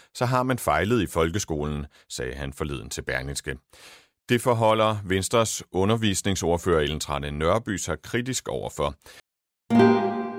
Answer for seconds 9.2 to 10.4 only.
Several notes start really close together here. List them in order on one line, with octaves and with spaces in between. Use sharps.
A#3 G#3 G4